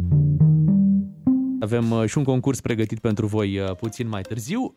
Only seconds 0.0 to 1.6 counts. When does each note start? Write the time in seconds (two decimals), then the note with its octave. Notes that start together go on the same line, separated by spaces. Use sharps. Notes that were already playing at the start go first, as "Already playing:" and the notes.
Already playing: F2
0.11 D3
0.40 D#3
0.68 G3
1.27 C4